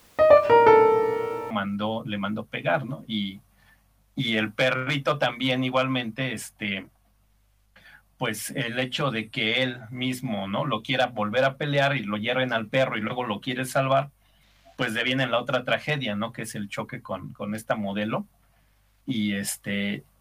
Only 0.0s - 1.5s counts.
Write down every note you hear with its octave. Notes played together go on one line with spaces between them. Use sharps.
D#5
D5
A#4
A4